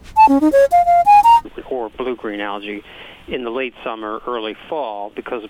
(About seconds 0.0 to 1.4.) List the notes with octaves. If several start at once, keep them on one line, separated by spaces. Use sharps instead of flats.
A5
C#4
D#4
C#5
F5
F5
G#5
A#5